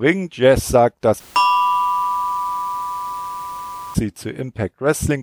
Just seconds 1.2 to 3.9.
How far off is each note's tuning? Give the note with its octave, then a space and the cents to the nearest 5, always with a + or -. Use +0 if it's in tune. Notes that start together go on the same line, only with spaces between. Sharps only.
B5 +0 D6 +0